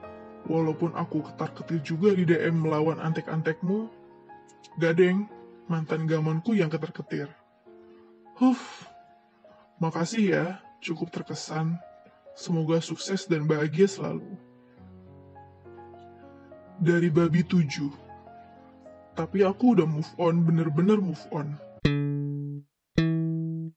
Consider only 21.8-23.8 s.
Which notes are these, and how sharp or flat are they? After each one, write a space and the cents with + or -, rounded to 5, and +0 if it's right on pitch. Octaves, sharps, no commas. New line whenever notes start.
D3 -40
E3 -25